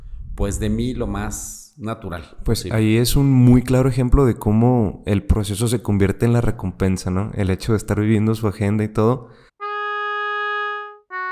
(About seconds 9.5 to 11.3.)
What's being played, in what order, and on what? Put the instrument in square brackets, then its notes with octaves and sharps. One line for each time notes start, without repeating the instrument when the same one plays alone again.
[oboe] G#4
F#4